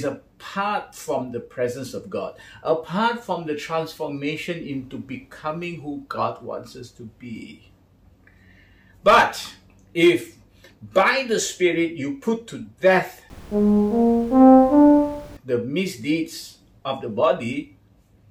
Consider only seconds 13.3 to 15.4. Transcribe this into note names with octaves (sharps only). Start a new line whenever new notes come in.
G#3
A#3
C4
D4